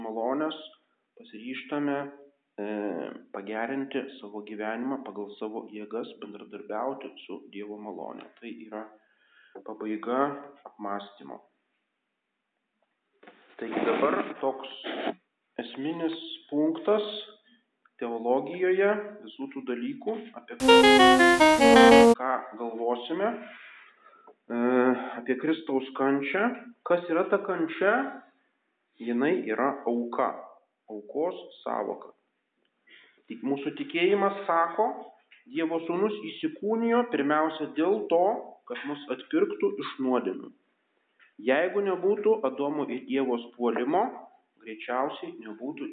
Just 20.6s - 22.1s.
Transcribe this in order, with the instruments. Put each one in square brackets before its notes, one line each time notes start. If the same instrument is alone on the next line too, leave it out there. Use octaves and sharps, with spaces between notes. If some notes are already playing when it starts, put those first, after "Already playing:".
Already playing: [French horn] C4
[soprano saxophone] A#4
G#4
F#4
F4
D#4
[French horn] A#3 [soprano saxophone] C#4
[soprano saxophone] C4
C#4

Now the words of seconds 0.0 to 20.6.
malonės, pasiryštame e, pagerinti savo gyvenimą pagal savo jėgas, bendradarbiauti su Dievo malonė. Tai yra pabaiga apmąstymo. Taigi dabar toks esminis punktas teologijoje visų tų dalykų, apie